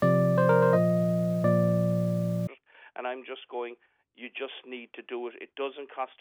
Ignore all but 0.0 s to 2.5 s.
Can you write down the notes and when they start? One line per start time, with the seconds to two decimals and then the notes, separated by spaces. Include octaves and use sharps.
0.02 C3 F3 D5
0.38 C5
0.49 A#4
0.62 C5
0.73 A#2 F3 D#5
1.44 A#2 F3 D5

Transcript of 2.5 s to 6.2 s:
it, and I'm just going. You just need to do it. It doesn't cost